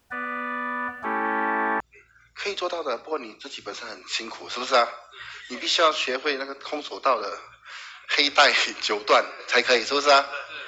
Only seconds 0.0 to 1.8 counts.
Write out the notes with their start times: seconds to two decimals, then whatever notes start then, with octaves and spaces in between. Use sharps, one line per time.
0.11 B3 B4 D5
1.03 A3 C#4 E4 G4 A4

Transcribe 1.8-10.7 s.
可以做到的，不过你自己本身很辛苦，是不是啊？你必须要学会那个空手道的黑带九段才可以，是不是啊？